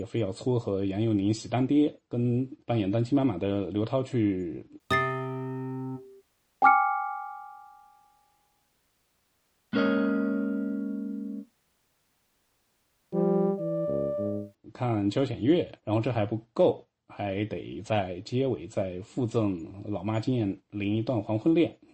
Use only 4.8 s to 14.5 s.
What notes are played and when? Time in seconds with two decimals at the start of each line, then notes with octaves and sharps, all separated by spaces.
4.91 C3 D#6 A6 C7
6.62 G5 G#5 D6 F6 C#7
9.73 G#3 A#3 C#4 A#4 C#5 D#5
13.13 F3 G3
13.59 E3 D5
13.88 C#2
14.18 G#2